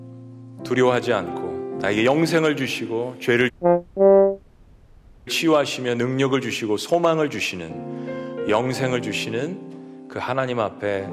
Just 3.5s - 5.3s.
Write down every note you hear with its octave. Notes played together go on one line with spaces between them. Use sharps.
F3
G3